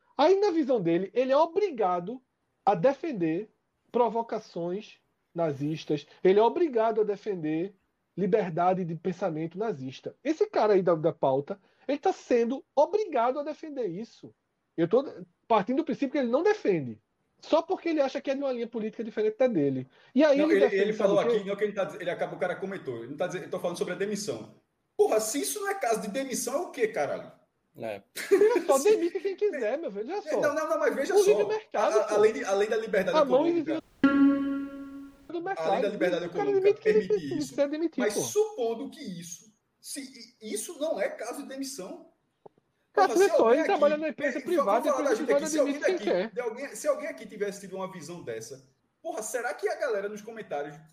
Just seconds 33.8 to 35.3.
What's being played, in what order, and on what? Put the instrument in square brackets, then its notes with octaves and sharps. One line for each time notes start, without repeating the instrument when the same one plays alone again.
[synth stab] C#4